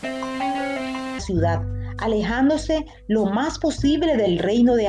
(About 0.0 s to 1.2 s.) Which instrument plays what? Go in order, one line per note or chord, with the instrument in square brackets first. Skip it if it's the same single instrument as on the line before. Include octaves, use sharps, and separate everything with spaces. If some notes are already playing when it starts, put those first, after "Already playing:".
[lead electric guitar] C4 [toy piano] E5
[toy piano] C6
[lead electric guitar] C#4 [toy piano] G5
[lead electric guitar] C#4 [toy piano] C5
[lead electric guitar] C4 [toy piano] E5
[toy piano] C6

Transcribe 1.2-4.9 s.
ciudad, alejándose lo más posible del reino de